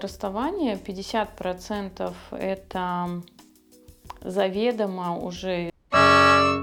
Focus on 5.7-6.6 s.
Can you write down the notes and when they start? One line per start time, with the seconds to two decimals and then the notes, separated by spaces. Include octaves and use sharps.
5.94 F#2 C#3 C#4 D5 C#6 E6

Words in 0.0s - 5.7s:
расставание 50% это заведомо уже